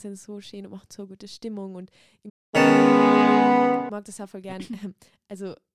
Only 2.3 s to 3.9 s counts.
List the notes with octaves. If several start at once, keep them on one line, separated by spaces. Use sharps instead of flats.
D#3 G#3 B3 C#4 A5